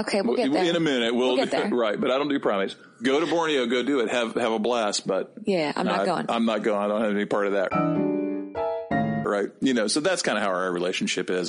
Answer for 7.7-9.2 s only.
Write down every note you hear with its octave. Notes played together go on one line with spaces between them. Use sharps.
E3 D4 D#5 F#5 E6 D7
G3 G#3 D4 F#4 G#4
A#4 E5 G#5 A5
C#2 A2 D#3 C#4 F5 A#6